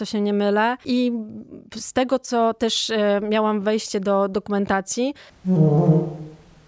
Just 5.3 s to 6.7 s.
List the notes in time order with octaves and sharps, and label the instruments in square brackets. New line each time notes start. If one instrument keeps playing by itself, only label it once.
[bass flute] F#3
D#3
D3
F3
D#3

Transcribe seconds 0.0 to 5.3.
się nie mylę. I z tego, co też e, miałam wejście do dokumentacji,